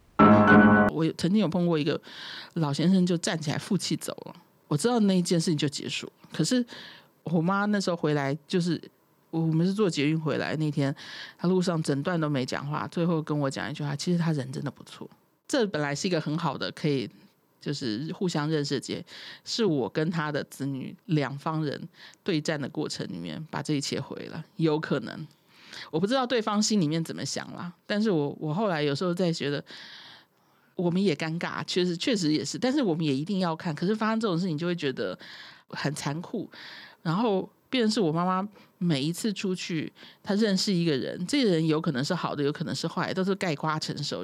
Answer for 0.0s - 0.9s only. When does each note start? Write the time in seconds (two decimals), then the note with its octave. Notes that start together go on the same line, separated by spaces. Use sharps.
0.19 A1 G#2 G#3 E6
0.47 A1 G#2 G#3 F#6